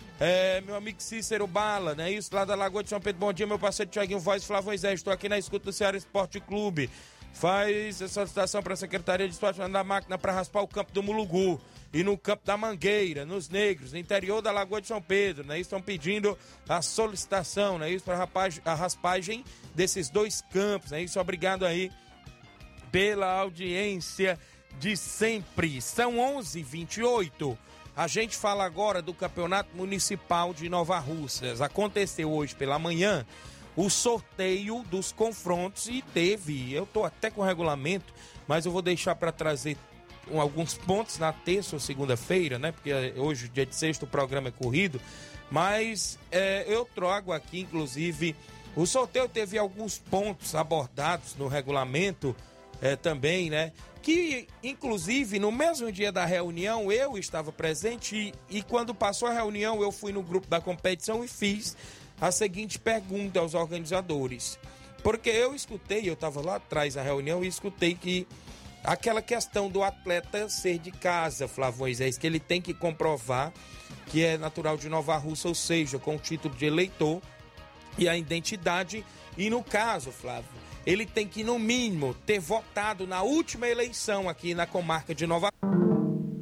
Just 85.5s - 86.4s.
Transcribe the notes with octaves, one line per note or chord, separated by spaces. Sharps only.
G3
F3
A3
D#3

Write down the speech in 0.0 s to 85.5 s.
É, meu amigo Cícero Bala, né? Isso, lá da Lagoa de São Pedro. Bom dia, meu parceiro Tiaguinho Voz Flávio Moisés. Estou aqui na escuta do Ceará Esporte Clube. Faz a solicitação para a Secretaria de Esporte da máquina para raspar o campo do Mulugu e no campo da Mangueira, nos Negros, no interior da Lagoa de São Pedro, né? Estão pedindo a solicitação, né? Isso para a raspagem desses dois campos, né? Isso obrigado aí pela audiência de sempre. São 11:28. A gente fala agora do Campeonato Municipal de Nova Russas. Aconteceu hoje pela manhã o sorteio dos confrontos e teve, eu tô até com o regulamento, mas eu vou deixar para trazer alguns pontos na terça ou segunda-feira, né? Porque hoje, dia de sexta, o programa é corrido. Mas é, eu trago aqui, inclusive, o sorteio teve alguns pontos abordados no regulamento é, também, né? Que, inclusive, no mesmo dia da reunião, eu estava presente e, e quando passou a reunião, eu fui no grupo da competição e fiz a seguinte pergunta aos organizadores. Porque eu escutei, eu estava lá atrás da reunião e escutei que aquela questão do atleta ser de casa, Flávio Moisés, que ele tem que comprovar que é natural de Nova Russa, ou seja, com o título de eleitor e a identidade. E no caso, Flávio, ele tem que, no mínimo, ter votado na última eleição aqui na comarca de Nova